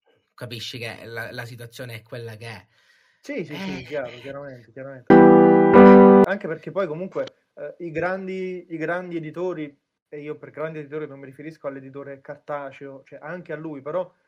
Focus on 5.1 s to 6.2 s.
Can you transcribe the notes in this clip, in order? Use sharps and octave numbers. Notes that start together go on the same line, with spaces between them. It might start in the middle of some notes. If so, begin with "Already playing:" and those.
Already playing: E3 G3 B3 G4
G3 B3 G4